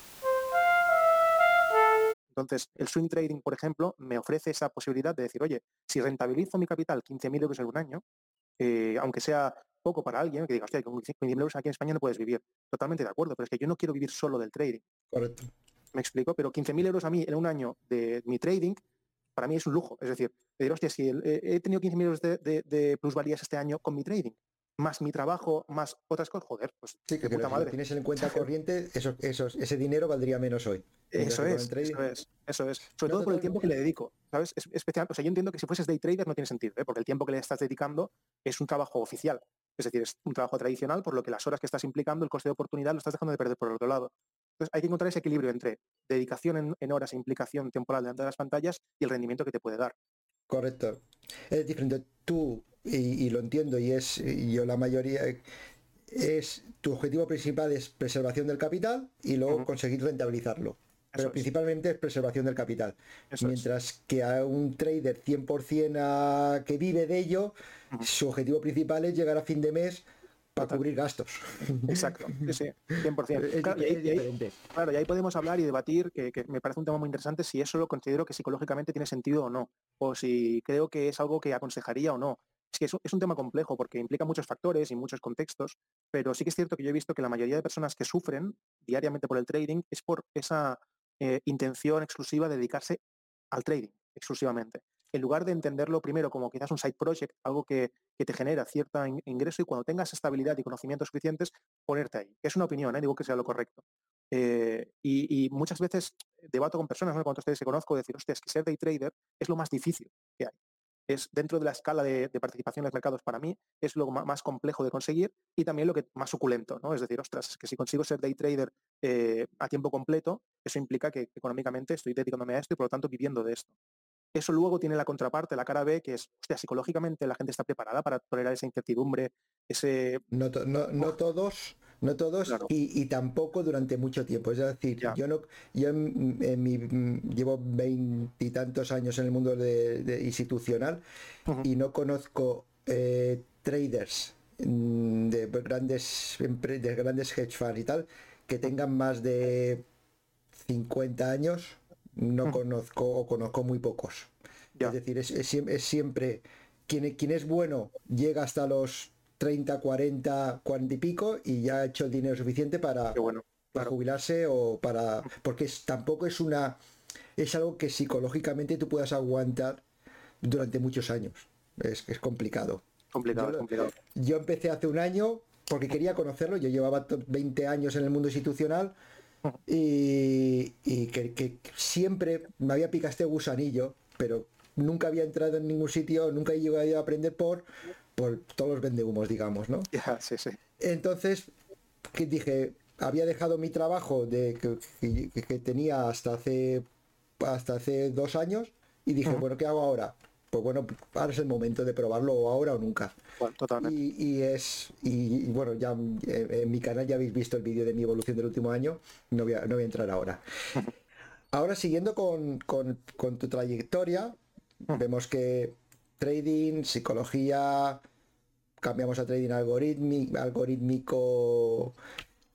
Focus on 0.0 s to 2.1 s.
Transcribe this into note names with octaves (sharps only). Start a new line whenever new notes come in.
C5
F5
E5
F5
A4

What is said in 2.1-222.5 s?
Entonces, el swing trading, por ejemplo, me ofrece esa posibilidad de decir, oye, si rentabilizo mi capital 15.000 euros en un año, eh, aunque sea poco para alguien, que diga, hostia, con 15.000 euros aquí en España no puedes vivir. Totalmente de acuerdo, pero es que yo no quiero vivir solo del trading. Correcto. Me explico, pero 15.000 euros a mí en un año de mi trading para mí es un lujo. Es decir, decir hostia, si he tenido 15 millones de, plusvalías este año con mi trading, más mi trabajo, más otras cosas, joder, pues sí, que puta madre. tienes en cuenta corriente, ese dinero valdría menos hoy. Eso es, eso es, eso es. Sobre todo por el tiempo que le dedico, ¿sabes? Es especial, o sea, yo entiendo que si fueses day trader no tiene sentido, ¿eh? porque el tiempo que le estás dedicando es un trabajo oficial. Es decir, es un trabajo tradicional, por lo que las horas que estás implicando, el coste de oportunidad lo estás dejando de perder por el otro lado. Entonces hay que encontrar ese equilibrio entre dedicación en, horas e implicación temporal delante de las pantallas y el rendimiento que te puede dar. Correcto. Es diferente. Tú, y, lo entiendo, y es yo la mayoría, es tu objetivo principal es preservación del capital y luego conseguir rentabilizarlo. Pero principalmente es preservación del capital. Mientras que a un trader 100% que vive de ello, su objetivo principal es llegar a fin de mes para cubrir gastos. Exacto, sí, 100%. Claro y, ahí, claro, y ahí podemos hablar y debatir, que, me parece un tema muy interesante, si eso lo considero que psicológicamente tiene sentido o no, o si creo que es algo que aconsejaría o no. Es que es, un tema complejo porque implica muchos factores y muchos contextos, pero sí que es cierto que yo he visto que la mayoría de personas que sufren diariamente por el trading es por esa eh, intención exclusiva de dedicarse al trading exclusivamente en lugar de entenderlo primero como quizás un side project, algo que, te genera cierto ingreso y cuando tengas estabilidad y conocimientos suficientes, ponerte ahí. Es una opinión, ¿eh? digo que sea lo correcto. Eh, y, muchas veces debato con personas, ¿no? cuando ustedes se conozco, decir, hostia, es que ser day trader es lo más difícil que hay. Es dentro de la escala de, participación en los mercados para mí, es lo más complejo de conseguir y también lo que más suculento, ¿no? Es decir, ostras, es que si consigo ser day trader eh, a tiempo completo, eso implica que económicamente estoy dedicándome a esto y por lo tanto viviendo de esto. Eso luego tiene la contraparte, la cara B, que es, hostia, psicológicamente la gente está preparada para tolerar esa incertidumbre, ese... No, no, todos, no todos y, tampoco durante mucho tiempo. Es decir, yo no, yo en, mi, llevo veintitantos años en el mundo de, institucional y no conozco eh, traders mm, de grandes de grandes hedge funds y tal que tengan más de 50 años no conozco o conozco muy pocos. Es decir, es, siempre quien, quien, es bueno llega hasta los 30, 40, 40 y pico y ya ha hecho el dinero suficiente para, para jubilarse o para... Porque tampoco es una... Es algo que psicológicamente tú puedas aguantar durante muchos años. Es, es complicado. Complicado, yo, complicado. Yo empecé hace un año porque quería conocerlo. Yo llevaba 20 años en el mundo institucional y, que, siempre me había picado este gusanillo, pero nunca había entrado en ningún sitio, nunca he llegado a aprender por, por todos los vendehumos, digamos, ¿no? sí, sí. Entonces, que dije, había dejado mi trabajo de que, tenía hasta hace hasta hace dos años y dije, bueno, ¿qué hago ahora? Pues bueno, ahora es el momento de probarlo ahora o nunca. totalmente. Y, es, y, bueno, ya eh, en mi canal ya habéis visto el vídeo de mi evolución del último año, no voy a, no voy a entrar ahora. ahora siguiendo con, tu trayectoria, vemos que trading, psicología, cambiamos a trading algorítmico, algorítmico